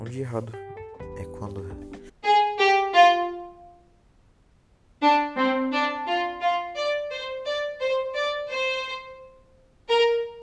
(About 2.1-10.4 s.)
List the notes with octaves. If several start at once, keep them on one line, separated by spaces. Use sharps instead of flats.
G#4
G4
F4
D4
C4
D4
F4
F4
D5
C5
D5
C5
D5
C5
A#4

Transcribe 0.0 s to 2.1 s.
dia errado é quando